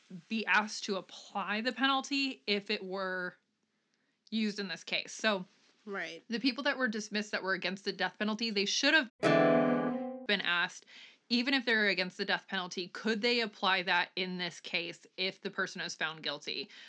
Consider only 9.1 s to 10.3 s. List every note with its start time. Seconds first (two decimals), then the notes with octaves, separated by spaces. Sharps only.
9.23 D3 E3 G#3 B3 C4